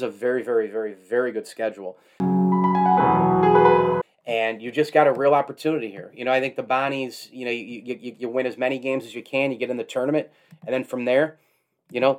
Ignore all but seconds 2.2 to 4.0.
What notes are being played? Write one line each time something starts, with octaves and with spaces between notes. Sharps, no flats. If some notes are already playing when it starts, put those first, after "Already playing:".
Already playing: F#2 C#3 F#3 G#5
B5
B5
G#5
F#5
E2 B2 F#3 B3 B4
G#4
B4
B4
B4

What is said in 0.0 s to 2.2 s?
a very, very, very, very good schedule.